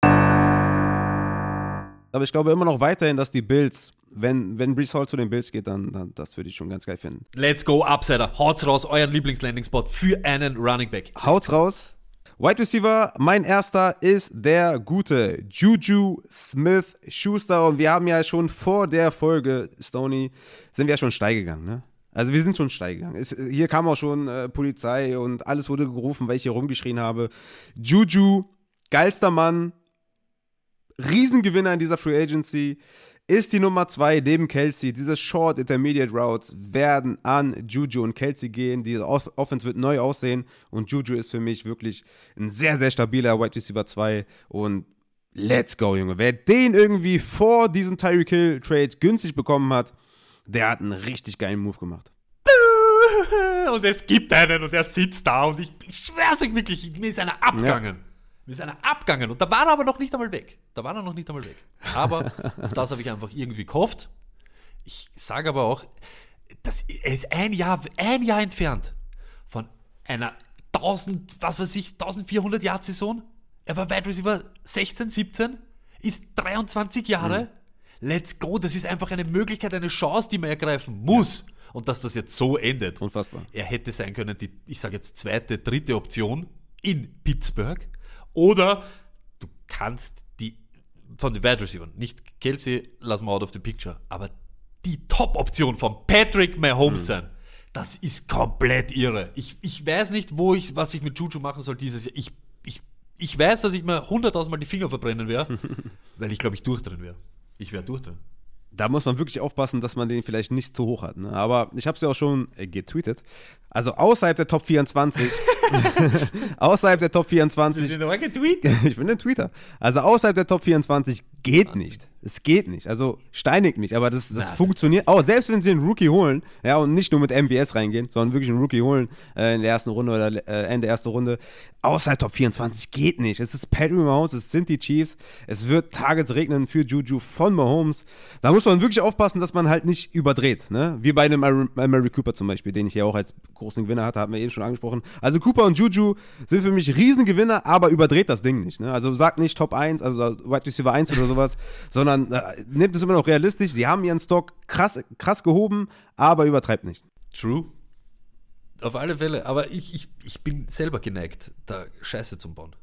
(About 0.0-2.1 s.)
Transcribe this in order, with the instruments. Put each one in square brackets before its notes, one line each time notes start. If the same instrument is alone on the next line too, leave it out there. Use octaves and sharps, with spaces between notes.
[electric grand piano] G1 D4 F#5 E7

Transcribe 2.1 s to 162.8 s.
Aber ich glaube immer noch weiterhin, dass die Bills wenn, wenn Brees Hall zu den Bills geht, dann, dann das würde ich schon ganz geil finden. Let's go, Upsider. Haut's raus, euren Lieblingslanding-Spot für einen Running Back. Haut's raus. Wide Receiver, mein erster ist der gute Juju Smith Schuster. Und wir haben ja schon vor der Folge, Stony, sind wir ja schon steil gegangen, ne? Also wir sind schon steil gegangen. Es, hier kam auch schon äh, Polizei und alles wurde gerufen, weil ich hier rumgeschrien habe. Juju, geilster Mann, Riesengewinner in dieser Free Agency ist die Nummer 2 neben Kelsey. Diese Short Intermediate Routes werden an Juju und Kelsey gehen. Die Offense wird neu aussehen und Juju ist für mich wirklich ein sehr, sehr stabiler Wide Receiver 2 und let's go, Junge. Wer den irgendwie vor diesem Tyreek Hill Trade günstig bekommen hat, der hat einen richtig geilen Move gemacht. Und es gibt einen und er sitzt da und ich, ich schwör's euch wirklich, mir ist einer abgegangen. Ja. Mir ist einer abgegangen und da war er aber noch nicht einmal weg. Da war er noch nicht einmal weg. Aber auf das habe ich einfach irgendwie gehofft. Ich sage aber auch, dass er ist ein Jahr, ein Jahr entfernt von einer 1000, was weiß ich, 1400 Jahr Saison. Er war Wide Receiver 16, 17, ist 23 Jahre. Mhm. Let's go. Das ist einfach eine Möglichkeit, eine Chance, die man ergreifen muss. Und dass das jetzt so endet. Unfassbar. Er hätte sein können, die, ich sage jetzt zweite, dritte Option in Pittsburgh. Oder du kannst die von den Wide Receivers, nicht Kelsey, lass mal out of the picture, aber die Top-Option von Patrick Mahomes mhm. sein. Das ist komplett irre. Ich, ich weiß nicht, wo ich, was ich mit Juju machen soll dieses Jahr. Ich, ich, ich weiß, dass ich mir hunderttausendmal die Finger verbrennen werde, weil ich glaube, ich durchdrehen wäre. Ich wäre durchdrehen da muss man wirklich aufpassen, dass man den vielleicht nicht zu hoch hat. Ne? Aber ich habe es ja auch schon äh, getweetet. Also außerhalb der Top 24, außerhalb der Top 24. Hast du getweetet? ich bin ein Tweeter. Also außerhalb der Top 24 geht nicht. Es geht nicht. Also steinigt mich, aber das, das Na, funktioniert auch. Selbst wenn sie einen Rookie holen, ja, und nicht nur mit MVS reingehen, sondern wirklich einen Rookie holen äh, in der ersten Runde oder äh, Ende erste Runde, außerhalb Top 24 geht nicht. Es ist Patrick Mahomes, es sind die Chiefs, es wird Targets regnen für Juju von Mahomes. Da muss man wirklich aufpassen, dass man halt nicht überdreht. Ne? Wie bei einem Mary Cooper zum Beispiel, den ich ja auch als großen Gewinner hatte, haben wir eben schon angesprochen. Also Cooper und Juju sind für mich Riesengewinner, aber überdreht das Ding nicht. Ne? Also sagt nicht Top 1, also Wide Receiver 1 oder sowas, sondern äh, nimmt es immer noch realistisch. Sie haben ihren Stock krass, krass gehoben, aber übertreibt nicht. True. Auf alle Fälle, aber ich, ich, ich bin selber geneigt, da Scheiße zu bauen.